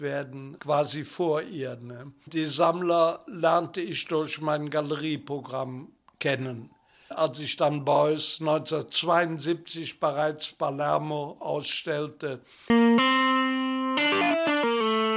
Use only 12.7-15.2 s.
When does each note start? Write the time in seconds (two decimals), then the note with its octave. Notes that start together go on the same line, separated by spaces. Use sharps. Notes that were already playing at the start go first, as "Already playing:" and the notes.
Already playing: A#3
12.98 C4
13.97 D4
14.12 G4
14.21 F4
14.31 E4
14.47 D4
14.63 A#3
14.80 A3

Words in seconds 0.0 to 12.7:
werden, quasi vor ihr. Ne? Die Sammler lernte ich durch mein Galerieprogramm kennen. Als ich dann Beuys 1972 bereits Palermo ausstellte,